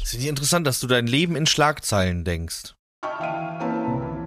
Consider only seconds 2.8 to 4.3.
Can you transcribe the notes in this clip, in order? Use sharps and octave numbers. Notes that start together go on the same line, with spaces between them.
D#5 E5 G5 A5 C#6 F6
E3 F5 F6 D#7
A#3 C4 E4 B4 C#5 A5
C2
E3